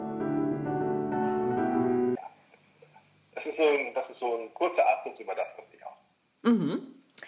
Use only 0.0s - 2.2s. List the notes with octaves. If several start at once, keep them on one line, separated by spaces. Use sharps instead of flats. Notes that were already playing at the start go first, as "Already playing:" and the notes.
Already playing: D3 F#3 A3 D4 E4 F#4
D3 E4 G4
D3
D4 F#4
A3
A3 F#4 A4
B2
F#4
E4 G4
B2